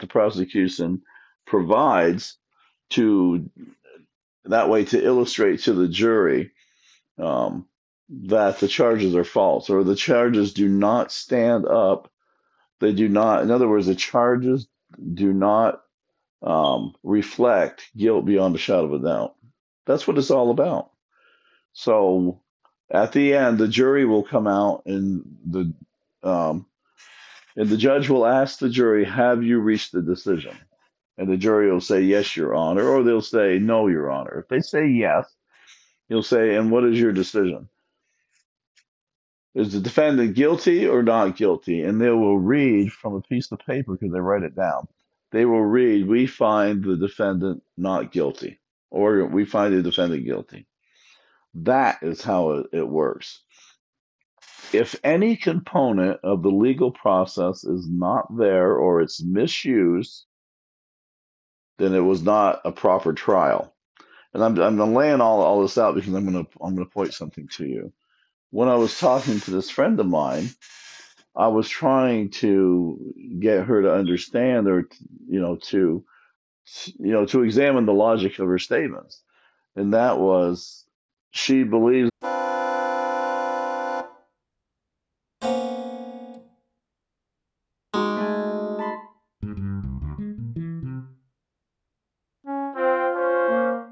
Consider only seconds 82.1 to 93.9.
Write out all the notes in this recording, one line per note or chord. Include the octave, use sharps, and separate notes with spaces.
C4 D4 F4 B4
A#3 B3 C#4 C5
G#3 D#4 F#4 G4
A3 G#4
A5 B5 C6
G#2
G2
C2
D2
G#3
A#2
E3
C3
C#4
C4 F4
C#4 C5
A#3